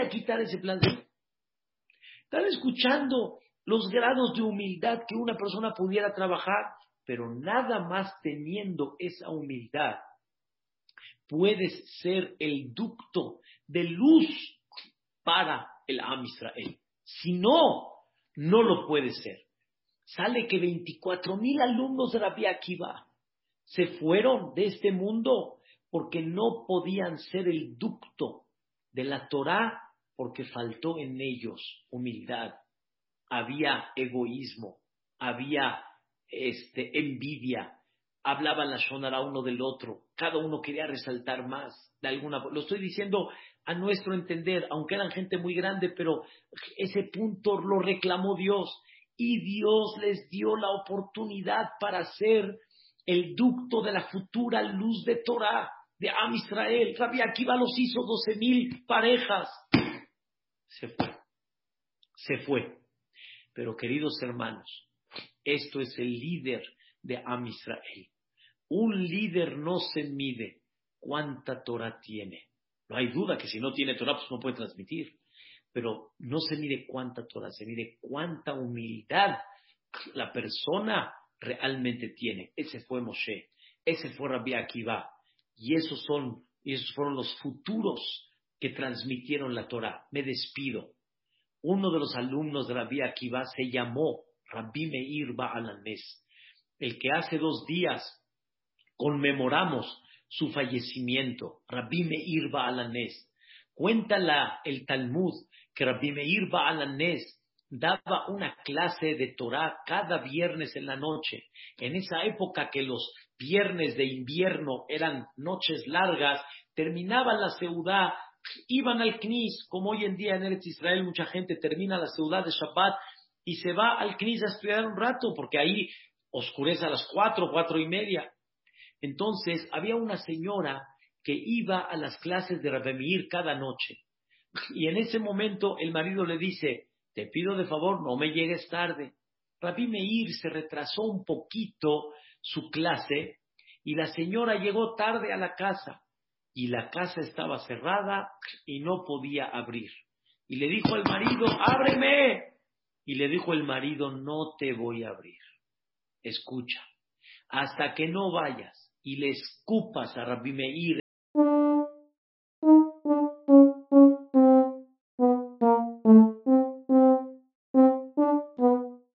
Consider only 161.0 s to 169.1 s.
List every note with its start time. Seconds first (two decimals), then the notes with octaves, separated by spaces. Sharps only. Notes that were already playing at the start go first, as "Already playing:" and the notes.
161.37 D4
162.64 D#4
163.06 D4
163.49 C#4
163.92 C#4
164.35 C4
165.20 B3
165.62 A#3
166.05 A3
166.47 C4
166.90 C4
167.75 C4
168.18 D4
168.60 B3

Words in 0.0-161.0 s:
a quitar ese placer. Están escuchando los grados de humildad que una persona pudiera trabajar, pero nada más teniendo esa humildad, puedes ser el ducto de luz para el Am Israel. Si no, no lo puedes ser. Sale que 24 mil alumnos de Rabbi Akiva se fueron de este mundo porque no podían ser el ducto de la Torá porque faltó en ellos humildad, había egoísmo, había este, envidia, hablaban la shonara uno del otro, cada uno quería resaltar más de alguna lo estoy diciendo a nuestro entender, aunque eran gente muy grande, pero ese punto lo reclamó Dios y Dios les dio la oportunidad para ser el ducto de la futura luz de Torah de Am Israel. Rabbi Akiva los hizo doce mil parejas. Se fue. Se fue. Pero queridos hermanos, esto es el líder de Am Israel. Un líder no se mide cuánta Torah tiene. No hay duda que si no tiene Torah, pues no puede transmitir. Pero no se mide cuánta Torah, se mide cuánta humildad la persona realmente tiene. Ese fue Moshe, ese fue Rabbi Akiva. Y esos son, esos fueron los futuros que transmitieron la Torah. Me despido. Uno de los alumnos de Rabbi Akiva se llamó Rabbi Meir Ba'alanes, el que hace dos días conmemoramos su fallecimiento, Rabbi Meir Ba'alanes. Cuenta el Talmud que Rabbi Meir Ba'alanes daba una clase de Torah cada viernes en la noche. En esa época que los viernes de invierno eran noches largas, terminaban la ciudad, iban al Knis, como hoy en día en Eretz Israel mucha gente termina la ciudad de Shabbat y se va al Knis a estudiar un rato, porque ahí oscurece a las cuatro, cuatro y media. Entonces había una señora que iba a las clases de Rabemir cada noche. Y en ese momento el marido le dice, te pido de favor, no me llegues tarde. Rabí Meir se retrasó un poquito su clase y la señora llegó tarde a la casa y la casa estaba cerrada y no podía abrir. Y le dijo al marido, ábreme. Y le dijo el marido, no te voy a abrir. Escucha, hasta que no vayas y le escupas a Rabí Meir